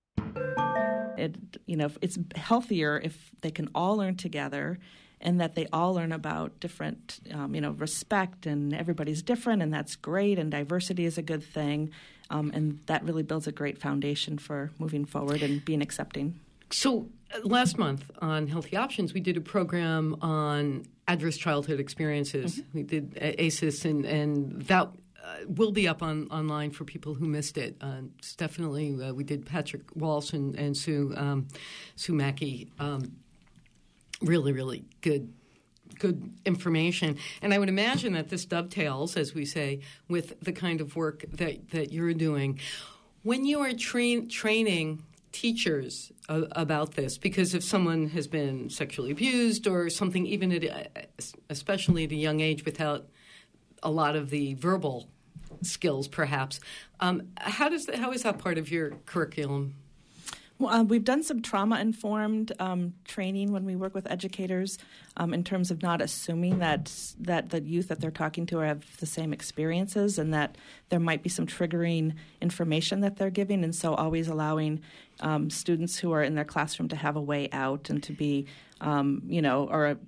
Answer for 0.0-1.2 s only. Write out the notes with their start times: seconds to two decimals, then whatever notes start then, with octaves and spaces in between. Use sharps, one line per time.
0.17 E2 G#2 A3
0.36 D3 B4 C5
0.57 C#3 F3 A#3 A5 D6
0.75 G#3 A#3 E5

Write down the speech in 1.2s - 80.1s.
it you know it's healthier if they can all learn together and that they all learn about different, um, you know, respect and everybody's different, and that's great, and diversity is a good thing, um, and that really builds a great foundation for moving forward and being accepting. So uh, last month on Healthy Options, we did a program on adverse childhood experiences. Mm-hmm. We did ACEs, and and that. Uh, will be up on online for people who missed it. Uh, it's definitely, uh, we did Patrick Walsh and, and Sue um, Sue Mackey. Um, really, really good good information. And I would imagine that this dovetails, as we say, with the kind of work that, that you're doing. When you are train, training teachers uh, about this, because if someone has been sexually abused or something, even at, especially at a young age without a lot of the verbal skills, perhaps, um, how does that, how is that part of your curriculum? Uh, we've done some trauma informed um, training when we work with educators um, in terms of not assuming that that the youth that they're talking to have the same experiences and that there might be some triggering information that they're giving, and so always allowing um, students who are in their classroom to have a way out and to be, um, you know, or